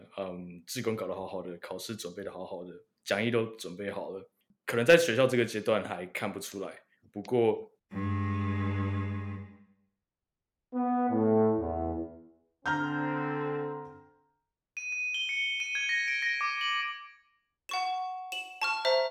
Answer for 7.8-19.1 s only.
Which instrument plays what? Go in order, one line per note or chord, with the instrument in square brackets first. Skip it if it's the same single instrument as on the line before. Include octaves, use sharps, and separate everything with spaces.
[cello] G2 G#3
[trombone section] B3
A2
E2
[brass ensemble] D3 C4 [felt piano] A#5 F6 G6
[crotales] D#7
D#7
G7
C#7
D#7
G#6
A#6
D7
A#6
D6
F#7
[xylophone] F#5 C#6 E7
E7 F#7
A5 C#6 F6
C5 E5 A#5